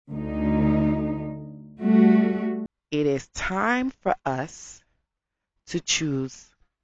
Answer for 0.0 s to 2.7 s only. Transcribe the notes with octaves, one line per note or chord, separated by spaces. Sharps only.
D2 D#4
G3 A3 F#4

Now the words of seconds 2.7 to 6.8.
it is time for us to choose